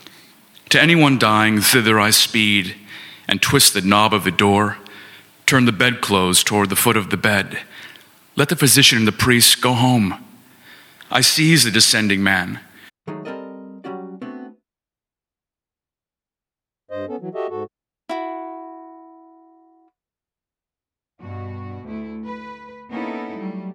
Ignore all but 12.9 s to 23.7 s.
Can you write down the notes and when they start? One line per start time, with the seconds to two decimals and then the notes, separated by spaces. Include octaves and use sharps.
13.07 D#3 F#3 G#3 A3 D#4 G#4
13.25 G3 C4 A4 A#4 D5 D#5
13.84 F#3 G3 C#4 F#4 D5
14.22 A3 B3 C4 D4 F#4
16.91 G2 C5 D#5
17.09 B3 C#4 A4
17.20 E3 F#3
17.34 F#4 G4 A4 D#5 E5
17.50 G#2 F#4 A4
18.09 E4 F#4
21.21 G2 B2 F#4
21.84 D2 A3 E4
22.23 B4
22.90 A#3 B3 C#4 D#4 E4 A4
23.35 F#3 G3 A3